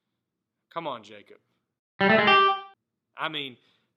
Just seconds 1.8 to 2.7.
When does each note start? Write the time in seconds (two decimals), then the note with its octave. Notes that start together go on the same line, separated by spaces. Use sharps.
2.01 G3
2.10 A3
2.18 G#3
2.27 G4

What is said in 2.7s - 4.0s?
I mean,